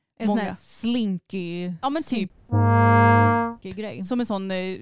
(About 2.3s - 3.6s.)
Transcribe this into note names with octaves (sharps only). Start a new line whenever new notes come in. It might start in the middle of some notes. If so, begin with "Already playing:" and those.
G#2 A#3